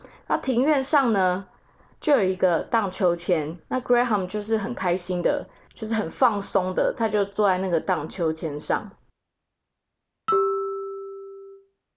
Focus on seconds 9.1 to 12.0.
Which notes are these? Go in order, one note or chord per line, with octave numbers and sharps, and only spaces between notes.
G4 E6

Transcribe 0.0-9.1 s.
那庭院上呢，就有一个荡秋千。那 Graham 就是很开心的。就是很放松的，他就坐在那个荡秋千上，